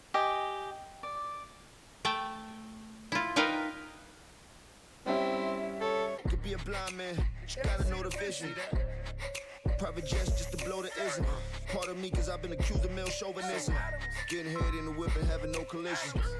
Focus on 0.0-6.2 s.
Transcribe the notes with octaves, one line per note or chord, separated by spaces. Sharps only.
G4 D#5 G#5
D5
A3 G5 A5
E4 F4
D#4 A#4 B4 F5 G5
G3 C4 C#4 E4 E5
A4 C#5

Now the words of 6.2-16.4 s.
Could be a blind man, you gotta know the vision. Private jets just to blow the ism. Part of me, cause I've been accused of male chauvinism. Getting head in the whip and having no collisions.